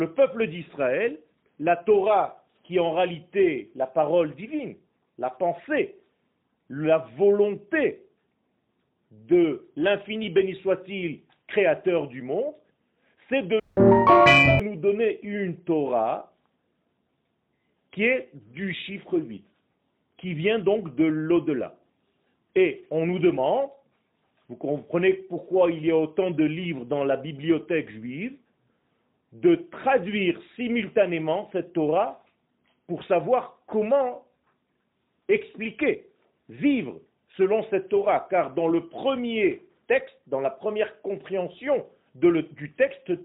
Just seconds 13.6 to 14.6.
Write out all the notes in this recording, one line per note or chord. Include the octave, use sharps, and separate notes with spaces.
A#2 G3
A#5
F4 D5 A#5 C#6
C#3 B6 D7 D#7 F#7
F1 E5